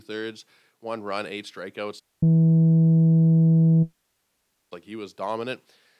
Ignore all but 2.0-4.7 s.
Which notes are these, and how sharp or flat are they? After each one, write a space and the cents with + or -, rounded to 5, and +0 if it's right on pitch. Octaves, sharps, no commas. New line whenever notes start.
E3 -20